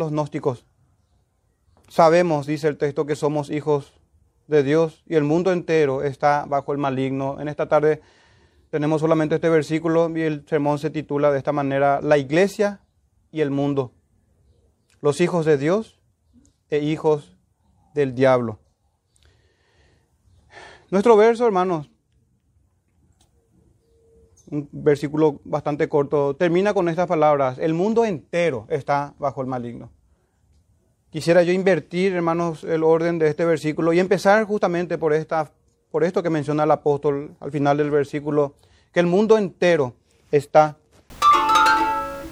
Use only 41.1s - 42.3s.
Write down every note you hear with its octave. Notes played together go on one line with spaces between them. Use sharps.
D6 E6
D4 F4 A4 C#6 D#6
E6
D#6 F6
F6 G6
C#4 E4 A4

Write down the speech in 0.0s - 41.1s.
los gnósticos. Sabemos, dice el texto, que somos hijos de Dios y el mundo entero está bajo el maligno. En esta tarde tenemos solamente este versículo y el sermón se titula de esta manera, La iglesia y el mundo, los hijos de Dios e hijos del diablo. Nuestro verso, hermanos, un versículo bastante corto, termina con estas palabras, el mundo entero está bajo el maligno. Quisiera yo invertir, hermanos, el orden de este versículo y empezar justamente por esta por esto que menciona el apóstol al final del versículo, que el mundo entero está